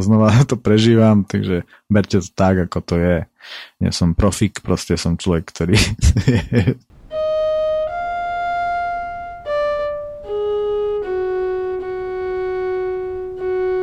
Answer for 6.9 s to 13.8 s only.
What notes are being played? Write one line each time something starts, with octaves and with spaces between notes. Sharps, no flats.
D#5
F5
D5
G#4
F#4
F#4
F#4